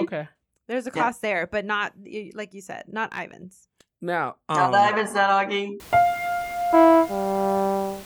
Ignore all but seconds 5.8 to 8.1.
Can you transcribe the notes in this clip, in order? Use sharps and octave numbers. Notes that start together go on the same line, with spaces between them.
F5
E4
G3